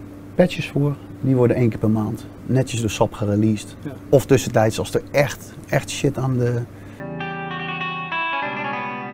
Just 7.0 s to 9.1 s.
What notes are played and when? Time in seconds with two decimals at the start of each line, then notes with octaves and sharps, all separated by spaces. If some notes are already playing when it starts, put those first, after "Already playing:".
Already playing: E2 C#3 G3
7.20 G4
7.51 F#4
7.60 G4
7.68 F#4
7.81 F#4
8.12 E4
8.33 C#4
8.42 C#2 B2 G3 D4
8.57 D4
8.64 C#4
8.73 B3